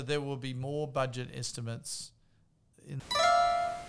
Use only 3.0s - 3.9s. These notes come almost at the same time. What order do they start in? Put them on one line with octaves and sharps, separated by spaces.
B5 D5 E5 F5